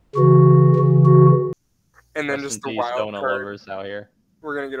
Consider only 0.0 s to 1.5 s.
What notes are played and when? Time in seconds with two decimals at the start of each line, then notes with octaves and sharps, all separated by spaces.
0.15 C#3 E3 F#4
0.76 C#3 E3
1.05 F#4